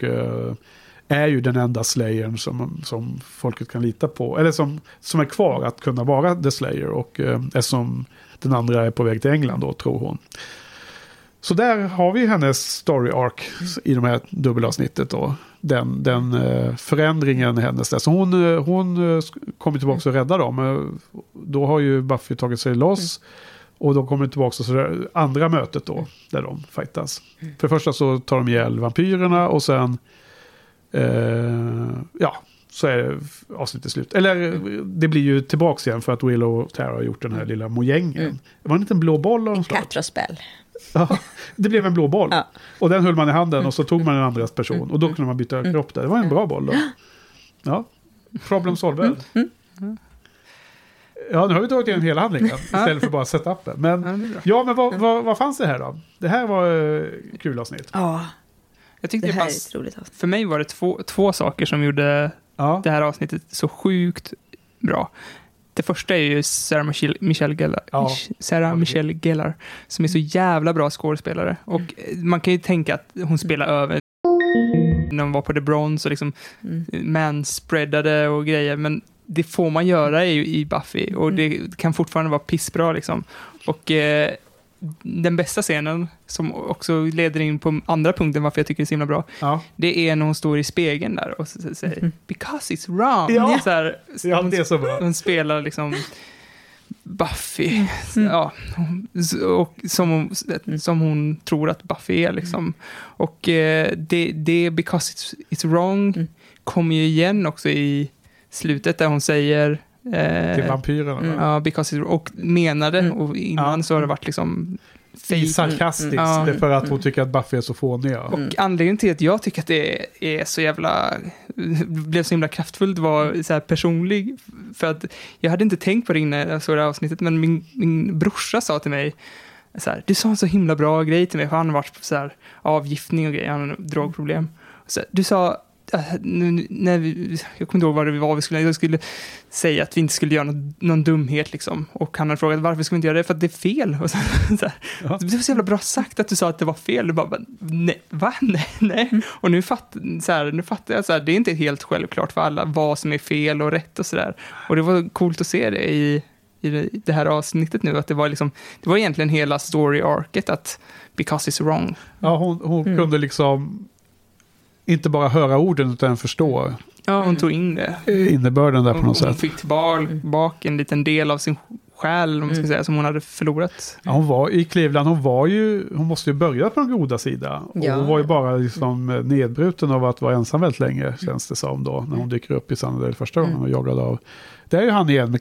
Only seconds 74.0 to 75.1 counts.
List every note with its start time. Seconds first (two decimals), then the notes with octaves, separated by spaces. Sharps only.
74.25 F4
74.40 A#6
74.55 A#3
74.74 E3
74.92 D#2